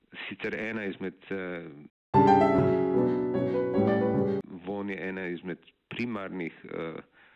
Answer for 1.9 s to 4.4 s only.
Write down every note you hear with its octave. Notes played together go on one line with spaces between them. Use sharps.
C#3 G3 D4 A5
G5
E5
C#3 F#3 C#4
B2 F#3 B3 D4
B2 F#3 C#4 C#5
B4
A2 G3 C#4 C#5
D5
B4
C#3 G3 C#4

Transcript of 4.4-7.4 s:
vonje, ena izmed primarnih uh,